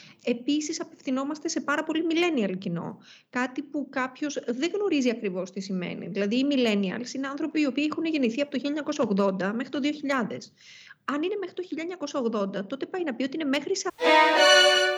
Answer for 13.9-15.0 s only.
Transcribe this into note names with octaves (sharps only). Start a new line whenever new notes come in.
D#4 E4 B4
F#4 D5 F#6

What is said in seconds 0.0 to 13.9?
Επίσης, απευθυνόμαστε σε πάρα πολύ millennial κοινό, κάτι που κάποιος δεν γνωρίζει ακριβώς τι σημαίνει. Δηλαδή, οι millennials είναι άνθρωποι οι οποίοι έχουν γεννηθεί από το 1980 μέχρι το 2000. Αν είναι μέχρι το 1980, τότε πάει να πει ότι είναι μέχρι